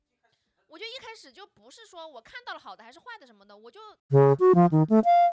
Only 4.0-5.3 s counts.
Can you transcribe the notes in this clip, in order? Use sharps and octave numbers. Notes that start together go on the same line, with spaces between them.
C#3
F#4
F3
D#3
A3
F5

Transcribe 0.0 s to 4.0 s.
我就一开始就不是说我看到了好的还是坏的什么的，我就